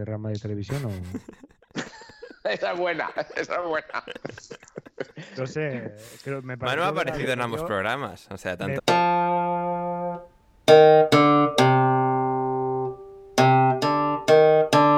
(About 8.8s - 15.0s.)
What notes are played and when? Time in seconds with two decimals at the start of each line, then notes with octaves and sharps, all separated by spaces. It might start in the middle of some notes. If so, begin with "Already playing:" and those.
8.88 F3
10.68 D#3
11.12 D3
11.58 C3
13.38 C3
13.82 D3
14.28 D#3
14.73 D3